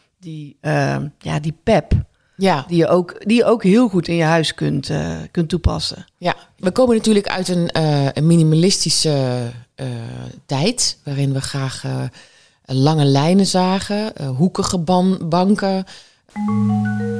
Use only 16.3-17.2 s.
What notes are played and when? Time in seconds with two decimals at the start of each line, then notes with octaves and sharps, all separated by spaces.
16.36 G#3
16.48 A2
16.69 F#5
16.85 F#6
17.00 A#4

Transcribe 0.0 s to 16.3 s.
die, ja, die pep. Ja. Die, je ook, die je ook heel goed in je huis kunt, uh, kunt toepassen. Ja, we komen natuurlijk uit een, uh, een minimalistische tijd. Waarin we graag lange lijnen zagen, hoekige ban banken,